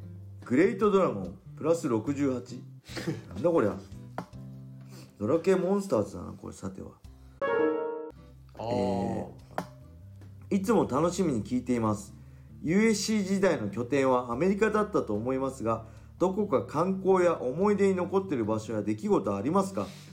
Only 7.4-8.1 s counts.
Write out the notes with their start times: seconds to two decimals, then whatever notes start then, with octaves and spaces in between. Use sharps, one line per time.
7.42 C#5
7.47 A#4
7.53 A4
7.59 D#4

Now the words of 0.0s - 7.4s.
グレートドラゴンプラス68 なんだこりゃ。ドラケモンスターズだなこれさては。